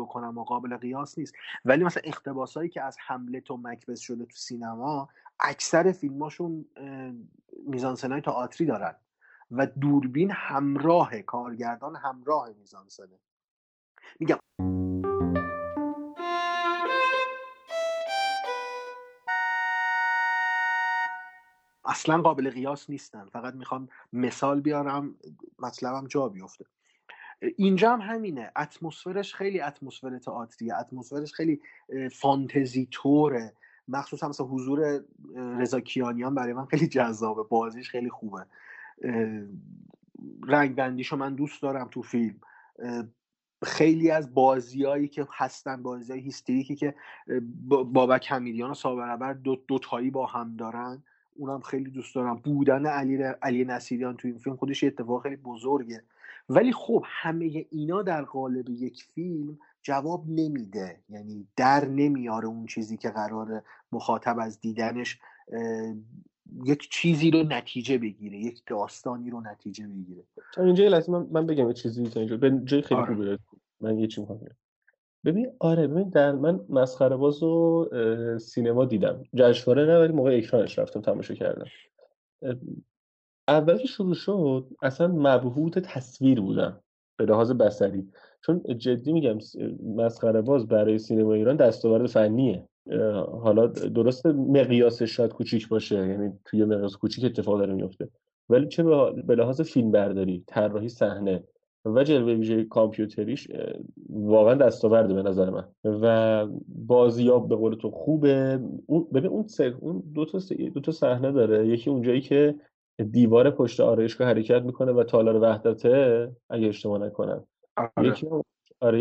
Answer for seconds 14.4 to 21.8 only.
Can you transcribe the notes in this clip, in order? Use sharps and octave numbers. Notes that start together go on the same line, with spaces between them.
F#2
G4
F2
D5
D4
F4
C5
E5
G5
B4
F#5 A#5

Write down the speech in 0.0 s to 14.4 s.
بکنم مقابل قیاس نیست. ولی مثلا اقتباسایی که از حملت و مکبس شده تو سینما اکثر فیلماشون میزانسنای تئاتری دارن. و دوربین همراه کارگردان همراه میزانسنه. میگم